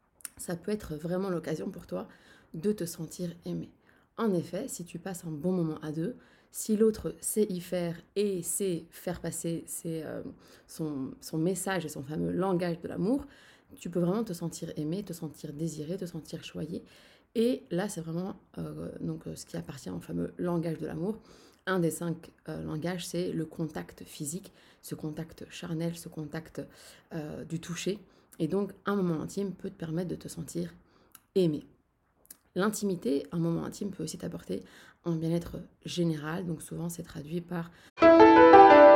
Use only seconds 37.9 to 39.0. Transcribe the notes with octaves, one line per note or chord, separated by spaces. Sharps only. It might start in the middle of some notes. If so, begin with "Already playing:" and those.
E4
A4
B4
G4
D4